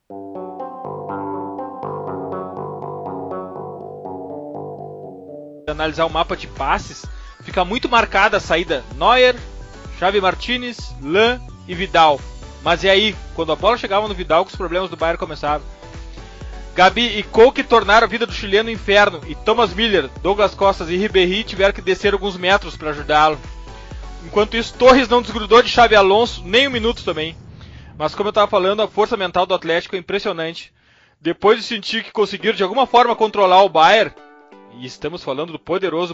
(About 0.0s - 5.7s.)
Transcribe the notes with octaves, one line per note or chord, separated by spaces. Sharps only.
G2
F#3
C4
G1
G2
F#3
C4
G1
F#2
F#3
G1
G1
F#2
F#3
G1
G1
F#2
D3
G1
G1
F#2
D3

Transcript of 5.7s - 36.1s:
analisar o mapa de passes, fica muito marcada a saída Neuer, Xavi Martinez, Lan e Vidal. Mas e aí, quando a bola chegava no Vidal, que os problemas do Bayern começavam. Gabi e Coke tornaram a vida do chileno um inferno e Thomas Miller, Douglas Costas e Ribéry tiveram que descer alguns metros para ajudá-lo. Enquanto isso, Torres não desgrudou de Xavi Alonso nem um minuto também. Mas como eu estava falando, a força mental do Atlético é impressionante. Depois de sentir que conseguiram de alguma forma controlar o Bayern, e estamos falando do poderoso